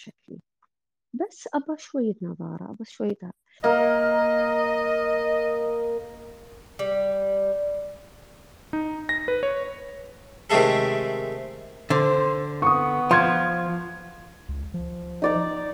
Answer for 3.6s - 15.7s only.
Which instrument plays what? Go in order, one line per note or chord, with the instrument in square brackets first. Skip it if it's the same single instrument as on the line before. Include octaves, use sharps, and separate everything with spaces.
[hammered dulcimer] A#3 A#4 [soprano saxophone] D#5
[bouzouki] G3
[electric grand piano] D#4
A#6
B4
C#5
[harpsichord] C3 D#3 G#3 A3 G#4 A4
[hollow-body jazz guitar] D3 [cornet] C5
[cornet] B3 [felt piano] C#6 D#6
[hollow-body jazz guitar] F3 [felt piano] C6 G#6
[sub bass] C#2
F3
[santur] D#4 D5 A#5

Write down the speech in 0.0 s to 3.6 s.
شكلي بس أبغى شوية نظارة أبغى شوية